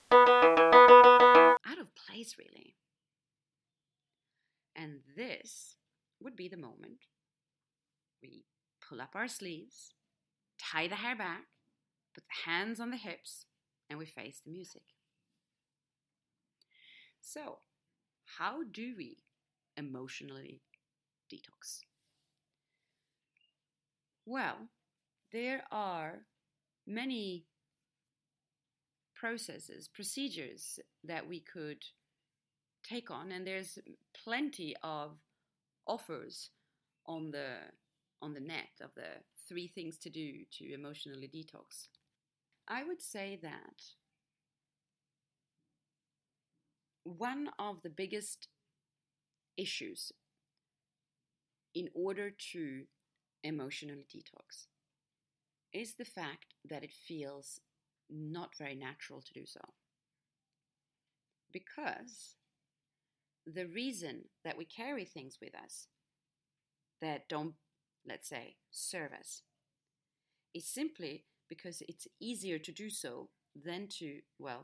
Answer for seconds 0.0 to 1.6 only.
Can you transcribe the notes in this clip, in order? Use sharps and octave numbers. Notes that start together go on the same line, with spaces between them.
B3
B3
E3
E3
B3
B3
B3
B3
E3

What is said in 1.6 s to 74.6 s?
out of place, really. And this would be the moment we pull up our sleeves, tie the hair back, put the hands on the hips, and we face the music. So, how do we emotionally detox? Well, there are many processes, procedures that we could take on, and there's plenty of offers on the on the net of the three things to do to emotionally detox. I would say that one of the biggest issues in order to emotionally detox is the fact that it feels not very natural to do so. Because the reason that we carry things with us that don't, let's say, serve us is simply because it's easier to do so than to, well,